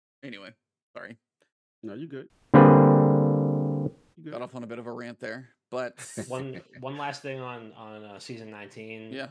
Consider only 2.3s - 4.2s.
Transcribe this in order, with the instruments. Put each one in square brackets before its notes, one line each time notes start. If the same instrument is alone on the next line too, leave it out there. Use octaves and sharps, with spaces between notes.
[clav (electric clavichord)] D3 G3 A#3 C4 G#4 B4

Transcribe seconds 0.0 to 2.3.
anyway, sorry, No, you good.